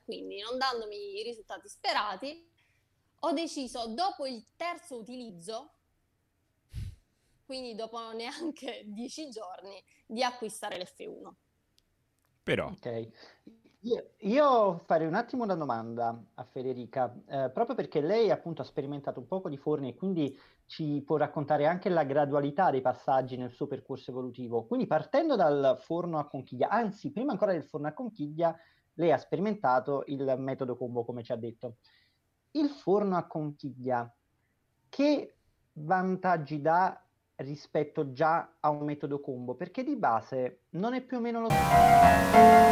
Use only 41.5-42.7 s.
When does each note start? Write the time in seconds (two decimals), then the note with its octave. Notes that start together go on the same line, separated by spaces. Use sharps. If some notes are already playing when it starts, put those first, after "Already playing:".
Already playing: C#2 F3 G5
41.71 C#2 F5
41.81 F#5
41.88 F5
42.02 F#2 E5
42.33 A3 F5
42.52 F5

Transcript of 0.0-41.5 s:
quindi non dandomi i risultati sperati ho deciso dopo il terzo utilizzo quindi dopo neanche dieci giorni di acquistare l'F1. Però... Ok. Io, io farei un attimo una domanda a Federica, eh, proprio perché lei appunto ha sperimentato un poco di forni e quindi ci può raccontare anche la gradualità dei passaggi nel suo percorso evolutivo. Quindi partendo dal forno a conchiglia, anzi prima ancora del forno a conchiglia, lei ha sperimentato il metodo combo come ci ha detto. Il forno a conchiglia, che vantaggi dà rispetto già a un metodo combo, perché di base non è più o meno lo